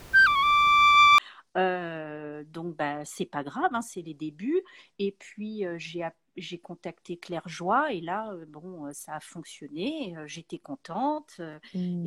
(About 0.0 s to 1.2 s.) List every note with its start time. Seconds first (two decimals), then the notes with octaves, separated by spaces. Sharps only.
0.14 G6
0.27 D6
0.35 C#6
0.43 D6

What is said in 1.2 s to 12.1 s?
Euh, donc, bah, c'est pas grave, hein, c'est les débuts. Et puis, euh, j'ai j'ai contacté Claire Joie et là, euh, bon, ça a fonctionné. J'étais contente Hmm.